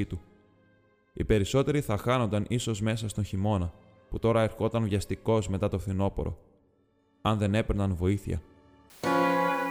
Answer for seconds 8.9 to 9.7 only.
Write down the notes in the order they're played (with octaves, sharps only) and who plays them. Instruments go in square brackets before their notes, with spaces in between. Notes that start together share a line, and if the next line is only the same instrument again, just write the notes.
[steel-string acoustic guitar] F3 [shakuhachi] C#4 [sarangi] B4